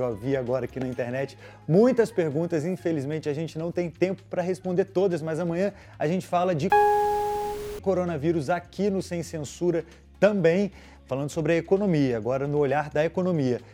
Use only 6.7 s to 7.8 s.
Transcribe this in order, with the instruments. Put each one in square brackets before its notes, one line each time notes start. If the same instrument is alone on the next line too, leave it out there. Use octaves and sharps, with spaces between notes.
[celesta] G#4 [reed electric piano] G#5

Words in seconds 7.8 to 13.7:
coronavírus aqui no Sem Censura também, falando sobre a economia, agora no olhar da economia.